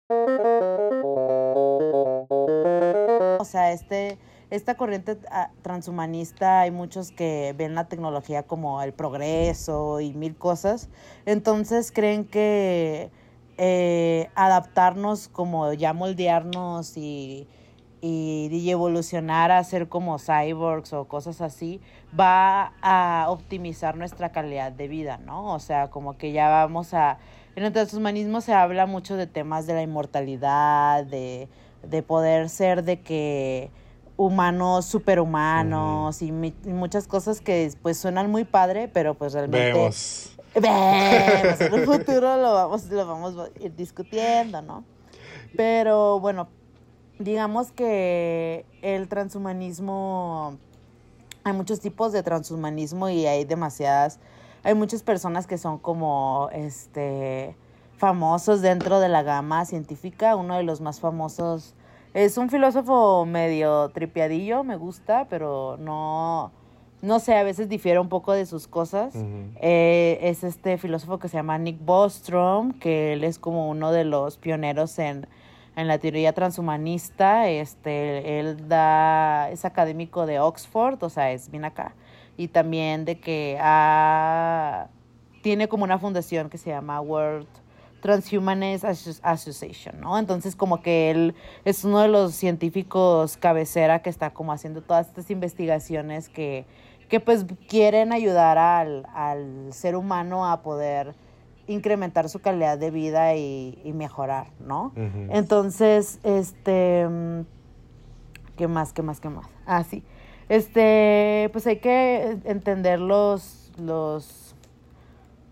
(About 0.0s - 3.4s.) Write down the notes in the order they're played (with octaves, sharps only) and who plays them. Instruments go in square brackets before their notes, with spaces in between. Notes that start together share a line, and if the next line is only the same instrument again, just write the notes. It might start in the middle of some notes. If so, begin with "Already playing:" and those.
[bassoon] A#3
C4
G#3
A#3
F#3
G#3
C4
C#3
C3
C3
C#3
D#3
C#3
C3
C#3
D#3
F3
F3
G#3
A#3
F#3